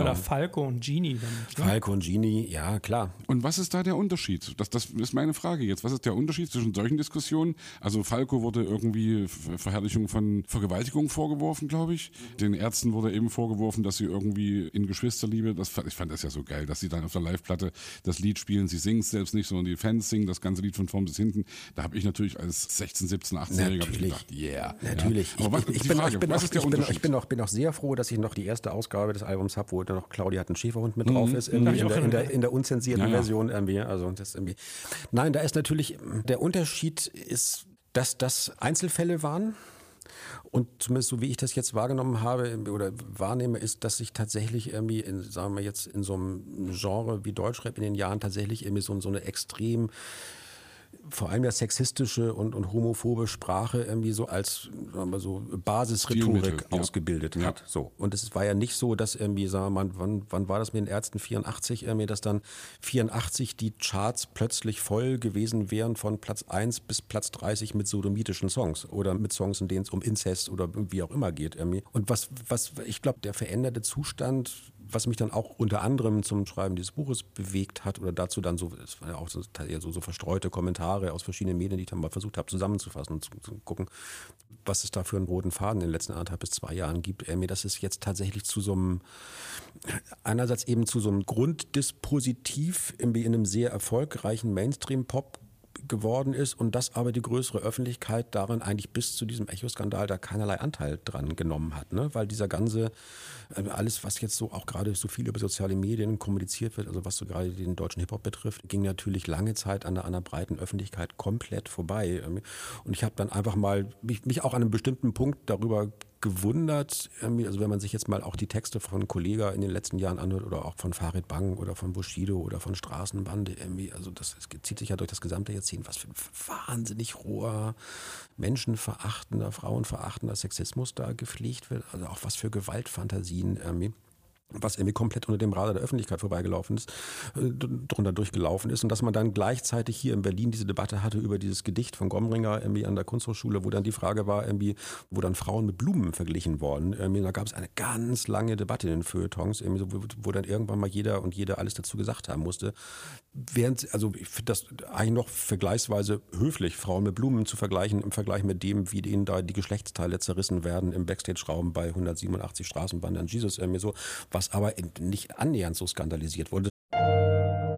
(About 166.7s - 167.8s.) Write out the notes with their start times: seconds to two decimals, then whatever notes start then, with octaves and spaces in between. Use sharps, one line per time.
166.93 G2 D#3 F5